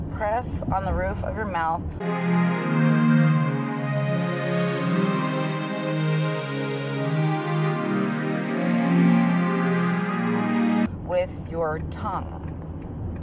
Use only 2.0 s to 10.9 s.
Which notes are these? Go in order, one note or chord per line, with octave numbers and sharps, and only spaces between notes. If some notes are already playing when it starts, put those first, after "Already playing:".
Already playing: C3 F3 G#3 G#4
A#4
D#3 A#3 C5
C#3 G#3
D#5
C#3 F3 G#3 D#5
C#5
C3 D#3 G3 C5
C5
D#3 G#3
A#4
C#3 G#3
D#3 G#3 G4
F4
C3 G3 A#3 D#4
C3 F3 A#3 C#4
G4
C3 F3 G#3
G#4
A#2 G3 A#3 G#4
D#4